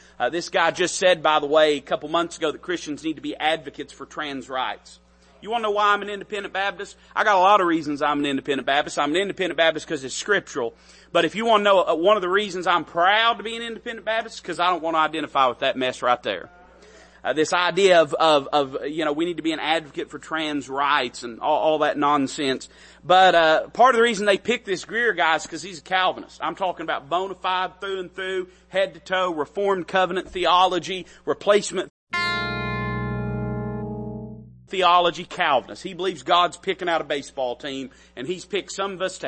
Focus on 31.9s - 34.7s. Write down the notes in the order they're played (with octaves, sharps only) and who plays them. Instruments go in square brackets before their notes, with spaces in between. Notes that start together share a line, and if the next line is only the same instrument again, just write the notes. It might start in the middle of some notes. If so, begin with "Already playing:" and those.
[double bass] B1 [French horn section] D#3 G#3 A3 [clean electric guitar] F4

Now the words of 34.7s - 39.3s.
theology, Calvinist. He believes God's picking out a baseball team and he's picked some of us to